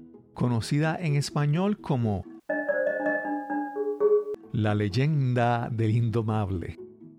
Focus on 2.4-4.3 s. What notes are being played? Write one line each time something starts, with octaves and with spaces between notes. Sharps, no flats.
D4 D#5
D5
C5
D#5
D4
D#5
D4
D4
G#4
G#4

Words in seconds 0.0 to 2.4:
conocida en español como